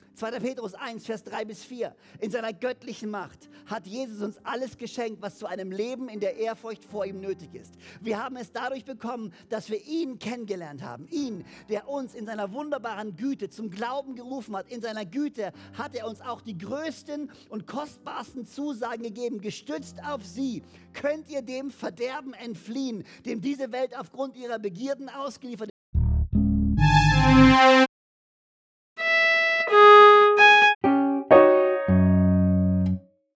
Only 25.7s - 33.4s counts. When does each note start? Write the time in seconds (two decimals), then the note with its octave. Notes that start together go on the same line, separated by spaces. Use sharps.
25.95 D1
26.33 D1 G#3 C#4
26.77 G#1 D3 D#3 G#5 A5
27.10 C4
29.01 E5
29.69 G#4
30.39 G#5
30.84 C#4 G4
31.31 D#4 F#4 G4 C#5 D#5
31.88 F#2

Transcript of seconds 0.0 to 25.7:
2. Petrus 1, Vers 3 bis 4. In seiner göttlichen Macht hat Jesus uns alles geschenkt, was zu einem Leben in der Ehrfurcht vor ihm nötig ist. Wir haben es dadurch bekommen, dass wir ihn kennengelernt haben. Ihn, der uns in seiner wunderbaren Güte zum Glauben gerufen hat. In seiner Güte hat er uns auch die größten und kostbarsten Zusagen gegeben. Gestützt auf sie könnt ihr dem Verderben entfliehen, dem diese Welt aufgrund ihrer Begierden ausgeliefert